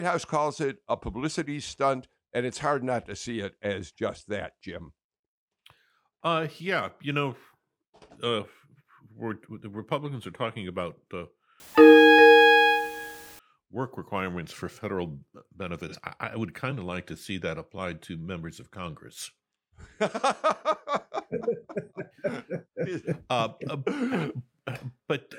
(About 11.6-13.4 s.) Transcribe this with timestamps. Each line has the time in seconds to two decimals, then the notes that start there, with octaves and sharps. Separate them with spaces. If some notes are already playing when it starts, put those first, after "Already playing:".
11.78 D#4 A#4 G#5
12.18 A#4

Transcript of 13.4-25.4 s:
work requirements for federal benefits. I, I would kind of like to see that applied to members of Congress. uh, uh, but